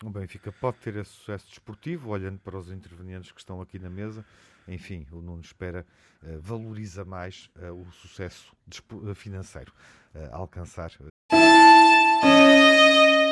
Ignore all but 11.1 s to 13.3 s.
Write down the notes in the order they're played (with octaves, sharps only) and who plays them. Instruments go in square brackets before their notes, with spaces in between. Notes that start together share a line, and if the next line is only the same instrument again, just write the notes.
[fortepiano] E4 [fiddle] A5
[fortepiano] C#4 [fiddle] D#5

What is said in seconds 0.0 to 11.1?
O Benfica pode ter esse sucesso desportivo, olhando para os intervenientes que estão aqui na mesa. Enfim, o Nuno espera, uh, valoriza mais uh, o sucesso financeiro, uh, alcançar